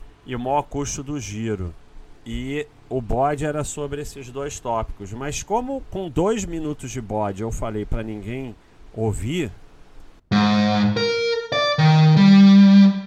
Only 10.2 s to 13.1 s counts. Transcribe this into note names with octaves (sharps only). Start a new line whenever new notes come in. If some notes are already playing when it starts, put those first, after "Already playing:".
G#2
A#4
D5
D#3
G3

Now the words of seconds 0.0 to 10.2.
e o maior custo do giro. E o bode era sobre esses dois tópicos. Mas como com dois minutos de bode eu falei para ninguém ouvir,